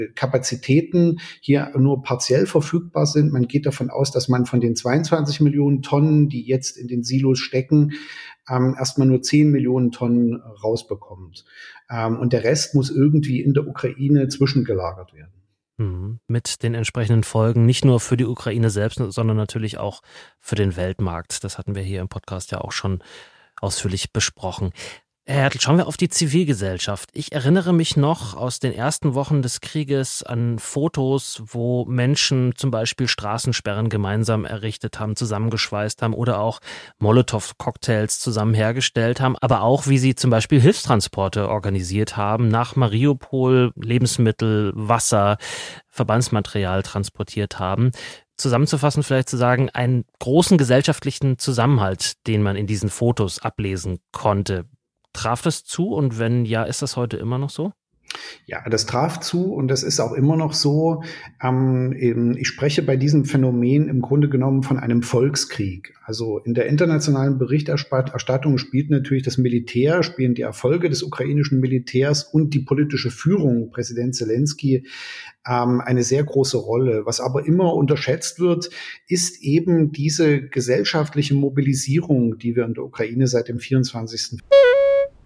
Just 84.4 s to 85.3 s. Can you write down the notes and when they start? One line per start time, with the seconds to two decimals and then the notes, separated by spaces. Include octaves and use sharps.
84.52 C#5
84.63 B4
84.73 C#5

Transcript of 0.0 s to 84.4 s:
Kapazitäten hier nur partiell verfügbar sind. Man geht davon aus, dass man von den 22 Millionen Tonnen, die jetzt in den Silos stecken, ähm, erstmal nur 10 Millionen Tonnen rausbekommt. Ähm, und der Rest muss irgendwie in der Ukraine zwischengelagert werden. Mhm. Mit den entsprechenden Folgen, nicht nur für die Ukraine selbst, sondern natürlich auch für den Weltmarkt. Das hatten wir hier im Podcast ja auch schon ausführlich besprochen. Herr Hertel, schauen wir auf die Zivilgesellschaft. Ich erinnere mich noch aus den ersten Wochen des Krieges an Fotos, wo Menschen zum Beispiel Straßensperren gemeinsam errichtet haben, zusammengeschweißt haben oder auch Molotow-Cocktails zusammen hergestellt haben, aber auch wie sie zum Beispiel Hilfstransporte organisiert haben, nach Mariupol Lebensmittel, Wasser, Verbandsmaterial transportiert haben zusammenzufassen, vielleicht zu sagen, einen großen gesellschaftlichen Zusammenhalt, den man in diesen Fotos ablesen konnte. Traf das zu und wenn ja, ist das heute immer noch so? Ja, das traf zu und das ist auch immer noch so. Ähm, ich spreche bei diesem Phänomen im Grunde genommen von einem Volkskrieg. Also in der internationalen Berichterstattung spielt natürlich das Militär, spielen die Erfolge des ukrainischen Militärs und die politische Führung, Präsident Zelensky, ähm, eine sehr große Rolle. Was aber immer unterschätzt wird, ist eben diese gesellschaftliche Mobilisierung, die wir in der Ukraine seit dem 24.